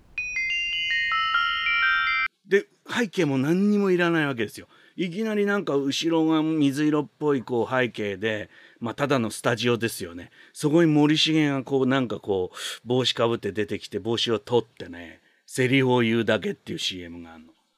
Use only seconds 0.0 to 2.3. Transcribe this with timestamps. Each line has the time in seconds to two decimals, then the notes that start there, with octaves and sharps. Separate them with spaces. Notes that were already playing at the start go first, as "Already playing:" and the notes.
0.18 D#7
0.36 C7
0.50 F7
0.73 F#7
0.91 A#6
1.12 E6
1.34 F6
1.66 D7
1.82 G6
2.07 C7